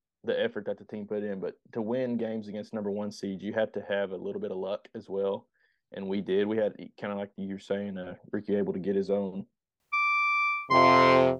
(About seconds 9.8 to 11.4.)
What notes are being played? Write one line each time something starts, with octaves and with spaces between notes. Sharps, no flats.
D6
F2 C3 C6